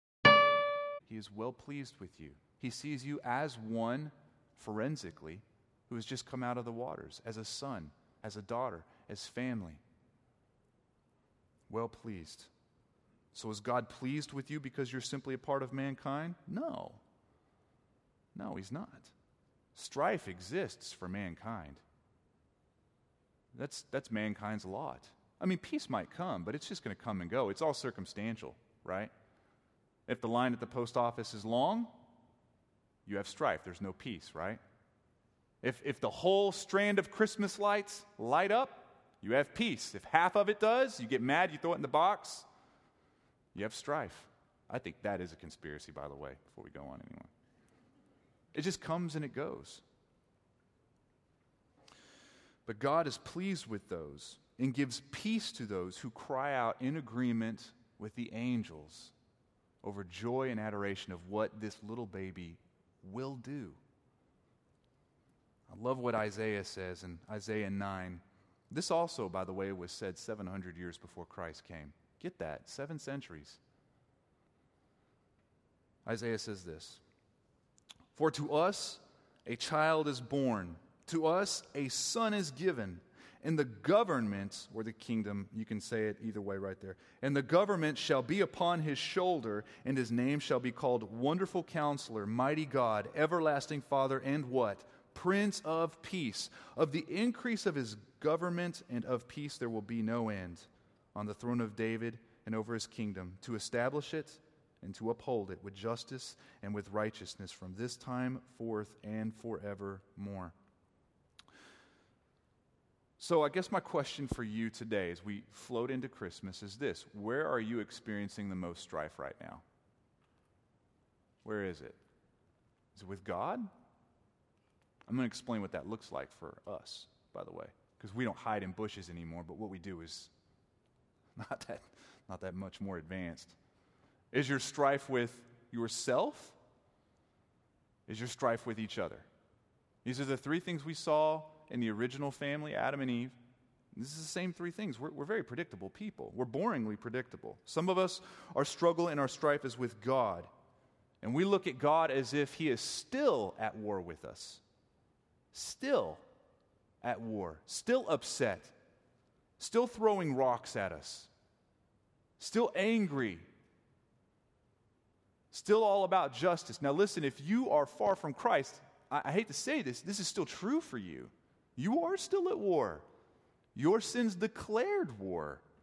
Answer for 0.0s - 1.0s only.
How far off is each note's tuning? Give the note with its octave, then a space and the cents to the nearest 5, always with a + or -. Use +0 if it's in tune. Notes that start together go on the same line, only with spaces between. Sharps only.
D5 -25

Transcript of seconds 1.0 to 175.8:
He is well pleased with you. He sees you as one, forensically, who has just come out of the waters, as a son, as a daughter, as family. Well pleased. So is God pleased with you because you're simply a part of mankind? No. No, he's not. Strife exists for mankind. That's, that's mankind's lot. I mean, peace might come, but it's just going to come and go. It's all circumstantial, right? If the line at the post office is long, you have strife. There's no peace, right? If, if the whole strand of Christmas lights light up, you have peace. If half of it does, you get mad, you throw it in the box, you have strife. I think that is a conspiracy, by the way, before we go on anyway. It just comes and it goes. But God is pleased with those and gives peace to those who cry out in agreement with the angels over joy and adoration of what this little baby will do. I love what Isaiah says in Isaiah 9. This also, by the way, was said 700 years before Christ came. Get that, seven centuries. Isaiah says this For to us a child is born, to us a son is given and the government, or the kingdom, you can say it either way right there. And the government shall be upon his shoulder, and his name shall be called Wonderful Counselor, Mighty God, Everlasting Father, and what? Prince of Peace. Of the increase of his government and of peace there will be no end on the throne of David and over his kingdom, to establish it and to uphold it with justice and with righteousness from this time forth and forevermore. So, I guess my question for you today as we float into Christmas is this Where are you experiencing the most strife right now? Where is it? Is it with God? I'm going to explain what that looks like for us, by the way, because we don't hide in bushes anymore, but what we do is not that, not that much more advanced. Is your strife with yourself? Is your strife with each other? These are the three things we saw in the original family, Adam and Eve, this is the same three things. We're, we're, very predictable people. We're boringly predictable. Some of us, our struggle and our strife is with God. And we look at God as if He is still at war with us. Still at war. Still upset. Still throwing rocks at us. Still angry. Still all about justice. Now, listen, if you are far from Christ, I, I hate to say this, this is still true for you. You are still at war. Your sins declared war